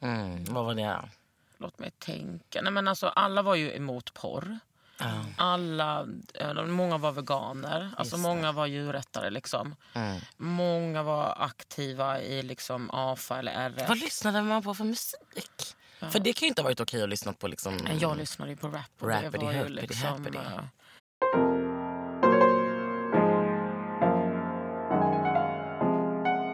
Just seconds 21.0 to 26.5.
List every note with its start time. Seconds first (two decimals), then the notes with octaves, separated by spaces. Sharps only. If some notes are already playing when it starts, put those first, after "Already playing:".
21.22 C5
21.33 F2 C3 F3 A#4
22.22 A#2 F#3 A#3 C5
22.32 C#5
22.41 C5
23.12 G#2 F3 G#3
24.01 F#2 F3 A#3 F5
24.90 F#2 D#3 G#3 F#5
25.01 G#5
25.13 G#5
25.25 F#5
25.35 F5
25.81 C3 F3 G#3
26.25 F#5